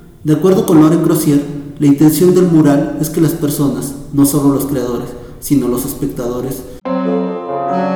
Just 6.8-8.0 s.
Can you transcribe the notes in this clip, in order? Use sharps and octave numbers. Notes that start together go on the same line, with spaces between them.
F#3 C4
F2
F2
C#3
F#3 C#4
D4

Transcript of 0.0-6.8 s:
De acuerdo con Loren Grossier, la intención del mural es que las personas, no solo los creadores, sino los espectadores,